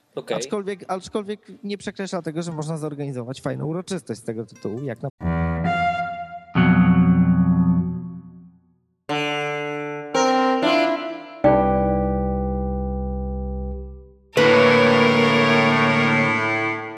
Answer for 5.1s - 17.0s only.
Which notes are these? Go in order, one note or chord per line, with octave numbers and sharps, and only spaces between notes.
E2
F5
F2 B2 F#3
D3
C4 A#4
D4 E4 F4
C2 D#4 G4 B4 D5 G5
A2 D3 A#3 A#4 B4 C#5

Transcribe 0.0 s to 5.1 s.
Okay. Aczkolwiek, aczkolwiek nie przekreśla tego, że można zorganizować fajną uroczystość z tego tytułu, jak na